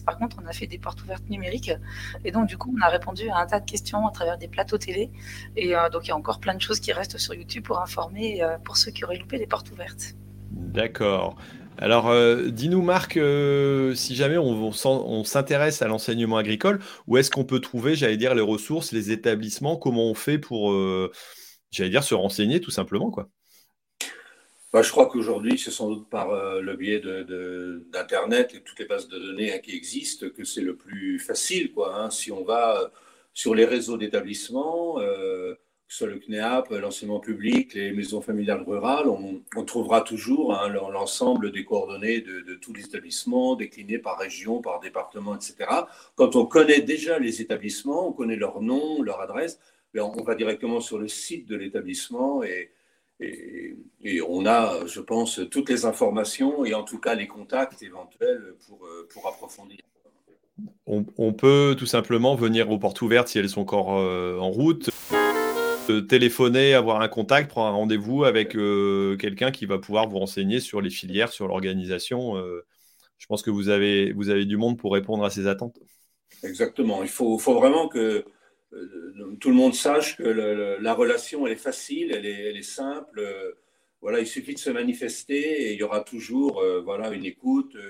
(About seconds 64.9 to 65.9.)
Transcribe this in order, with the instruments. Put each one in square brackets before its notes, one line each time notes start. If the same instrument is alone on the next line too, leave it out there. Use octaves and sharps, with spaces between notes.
[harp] B3 D#4 G4 C5 F5 [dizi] G#4
[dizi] A4
A#4